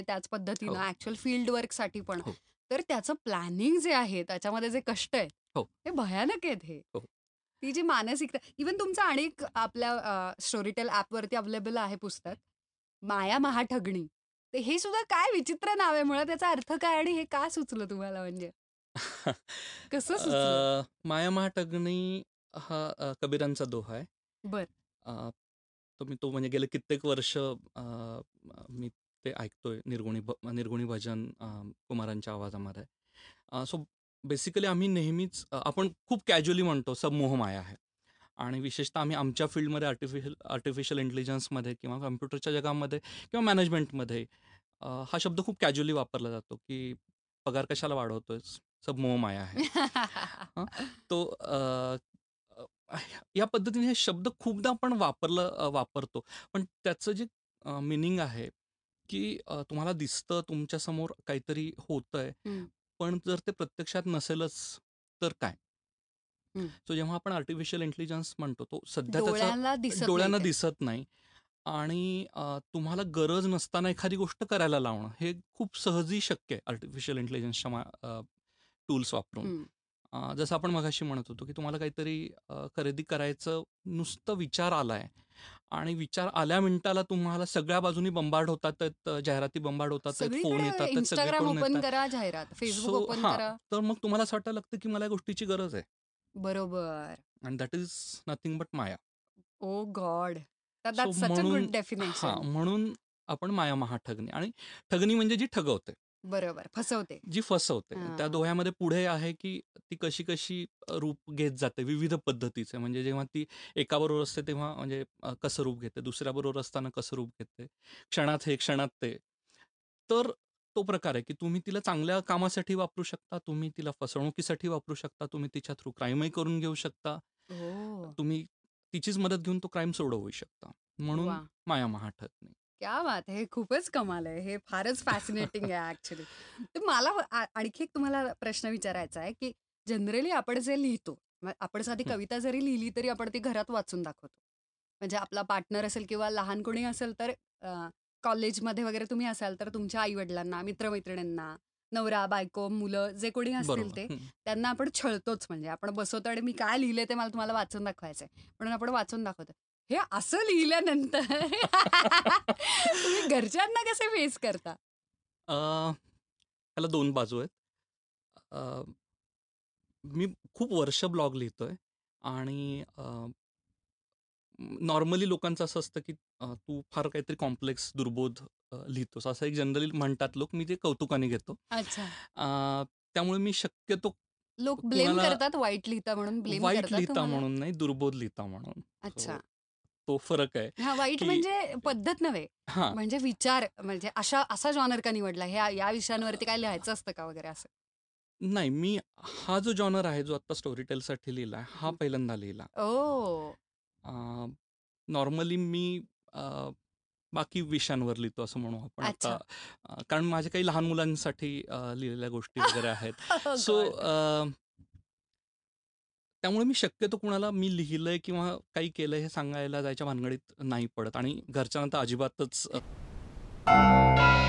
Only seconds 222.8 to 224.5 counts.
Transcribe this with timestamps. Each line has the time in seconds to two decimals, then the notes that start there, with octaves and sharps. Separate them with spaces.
223.67 C2 F5 F#5 A5 E6
224.17 C#5 B5 F6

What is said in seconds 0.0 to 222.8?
त्याच पद्धतीनं. ऍक्च्युअल फील्ड वर्कसाठी पण. हो. तर त्याचं प्लॅनिंग जे आहे त्याच्यामध्ये जे कष्ट आहेत हो. हे भयानक आहेत हे. हो. ती जी मानसिकता इवन तुमचं आणि आपल्या स्टोरीटेल ॲपवरती अवेलेबल आहे पुस्तक माया महाठगणी. ते हे सुद्धा काय विचित्र नाव आहे मुळात त्याचा अर्थ काय आणि हे का सुचलं तुम्हाला म्हणजे? कसं सुचलं? अ, माया महाटगणी हा अ, कबीरांचा दोहा आहे. बर. अ, तो मी तो म्हणजे गेले कित्येक वर्ष अ, मी ते ऐकतोय निर्गुणी भ- निर्गुणी भजन कुमारांच्या आवाजामध्ये. सो बेसिकली आम्ही नेहमीच आपण खूप कॅज्युअली म्हणतो सब मोहमाया आहे आणि विशेषतः आम्ही आमच्या फील्डमध्ये आर्टिफिशियल आर्टिफिशियल इंटेलिजन्समध्ये किंवा कम्प्युटरच्या जगामध्ये किंवा मॅनेजमेंटमध्ये हा शब्द खूप कॅज्युअली वापरला जातो की पगार कशाला वाढवतोय सब मोहमाया आहे तो या पद्धतीने हे शब्द खूपदा आपण वापरलं वापरतो. पण त्याचं जे मिनिंग आहे की अ, तुम्हाला दिसतं तुमच्यासमोर काहीतरी होतंय हम्म. पण जर ते प्रत्यक्षात नसेलच तर काय. सो जेव्हा आपण आर्टिफिशियल इंटेलिजन्स म्हणतो तो सध्या त्याचा डोळ्यांना दिसत डोळ्यांना नाही ते. दिसत नाही आणि अ, तुम्हाला गरज नसताना एखादी गोष्ट करायला लावणं हे खूप सहजी शक्य आहे आर्टिफिशियल इंटेलिजन्सच्या टूल्स वापरून. जसं आपण मगाशी म्हणत होतो की तुम्हाला काहीतरी खरेदी करायचं नुसतं विचार आलाय आणि विचार आल्या मिनिटाला तुम्हाला सगळ्या बाजूनी बंबार्ड होतात जाहिराती बंबार्ड होतात फोन येतात जाहिरात तर मग तुम्हाला असं वाटायला लागतं की मला या गोष्टीची गरज आहे. बरोबर. And that is nothing but maya. Oh god म्हणून गुड म्हणून आपण माया महाठगणी आणि ठगणी म्हणजे जी ठगवते. बरोबर फसवते. जी फसवते. हां. त्या दोह्यामध्ये पुढे आहे की ती कशी कशी रूप घेत जाते विविध पद्धतीचे. म्हणजे जेव्हा ती एकाबरोबर असते तेव्हा म्हणजे अ, कसं रूप घेते दुसऱ्याबरोबर असताना कसं रूप घेते क्षणात हे क्षणात ते. तर तो प्रकार आहे की तुम्ही तिला चांगल्या कामासाठी वापरू शकता तुम्ही तिला फसवणुकीसाठी वापरू शकता तुम्ही तिच्या थ्रू क्राईमही करून घेऊ शकता. हो. तुम्ही तिचीच मदत घेऊन तो क्राईम सोडवू शकता. म्हणून वा. माया महाठत नाही. क्या बात आहे. हे खूपच कमाल आहे. हे फारच फॅसिनेटिंग आहे ऍक्च्युली तर मला आ- आणखी एक तुम्हाला प्रश्न विचारायचा आहे की जनरली आपण जे लिहितो आपण साधी हं. कविता जरी लिहिली तरी आपण ती घरात वाचून दाखवतो. म्हणजे आपला पार्टनर असेल किंवा लहान कोणी असेल तर अ, कॉलेजमध्ये वगैरे तुम्ही असाल तर तुमच्या आईवडिलांना मित्रमैत्रिणींना नवरा बायको मुलं जे कोणी असतील बरोबर. ते हं. त्यांना आपण छळतोच म्हणजे. आपण बसवतो आणि मी काय लिहिले ते मला तुम्हाला वाचून दाखवायचंय. म्हणून आपण वाचून दाखवतो. हे असं लिहिल्यानंतर तुम्ही घरच्यांना कसे फेस करता? अ, ह्याला दोन बाजू आहेत. मी खूप वर्ष ब्लॉग लिहितोय आणि नॉर्मली लोकांचं असं असतं की तू फार काहीतरी कॉम्प्लेक्स दुर्बोध लिहितोस. असं एक जनरली म्हणतात लोक. मी ते कौतुकाने घेतो. त्यामुळे मी शक्यतो लोक ब्लेम करतात वाईट लिहिता म्हणून ब्लेम वाईट लिहिता? म्हणून नाही दुर्बोध लिहिता म्हणून. अच्छा. So, तो फरक आहे हा वाईट म्हणजे पद्धत नव्हे. हा. म्हणजे विचार म्हणजे अशा असा जॉनर का निवडला? ह्या या विषयांवरती काय लिहायचं असतं का वगैरे असं? नाही मी हा जो जॉनर आहे जो आता स्टोरी टेलसाठी लिहिला हा हं. पहिल्यांदा लिहिला. ओ. नॉर्मली मी बाकी विषयांवर लिहितो असं म्हणू आपण. आता कारण माझ्या काही लहान मुलांसाठी लिहिलेल्या गोष्टी वगैरे आहेत. Oh so God. त्यामुळे मी शक्यतो कुणाला मी लिहिलंय किंवा काही केलंय हे सांगायला जायच्या भानगडीत नाही पडत. आणि घरच्यांना तर अजिबातच